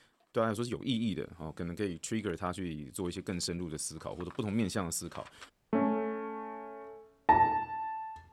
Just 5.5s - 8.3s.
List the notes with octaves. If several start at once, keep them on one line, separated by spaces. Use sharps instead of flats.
A3 C#4
A5 A#6